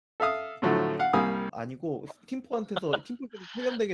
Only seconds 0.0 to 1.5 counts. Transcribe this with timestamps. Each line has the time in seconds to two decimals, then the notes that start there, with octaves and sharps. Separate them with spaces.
0.20 A4 E5 F5 D#6
0.62 A2 D3 F3 F#3 A3
0.99 F5 F#5
1.13 C2 G3 A#3 F5 G#5 D#6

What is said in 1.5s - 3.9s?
아니고 팀포한테서 팀포에서 세련되게